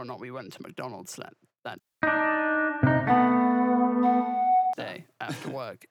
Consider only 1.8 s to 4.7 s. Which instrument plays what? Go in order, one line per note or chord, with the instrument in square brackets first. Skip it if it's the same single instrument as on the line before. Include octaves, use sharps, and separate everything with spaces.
[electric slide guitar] D4 D#4
C3 D#4
[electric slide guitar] A3 B3 [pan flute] F#5
[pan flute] F#5